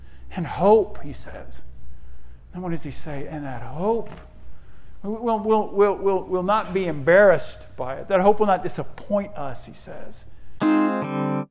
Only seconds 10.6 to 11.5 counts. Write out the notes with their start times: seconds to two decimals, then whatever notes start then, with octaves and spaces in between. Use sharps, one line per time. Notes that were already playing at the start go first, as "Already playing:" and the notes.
10.62 G#3 C4 D#4 F4 C5
11.02 D3 G3 C4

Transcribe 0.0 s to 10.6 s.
and hope, he says. And what does he say? And that hope We'll, we'll, we'll, we'll, we'll not be embarrassed by it. That hope will not disappoint us, he says.